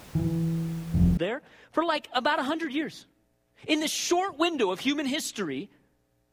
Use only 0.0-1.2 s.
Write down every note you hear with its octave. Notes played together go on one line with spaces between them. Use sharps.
E3
F1 C2 F2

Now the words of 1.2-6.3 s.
there for like about 100 years? In this short window of human history,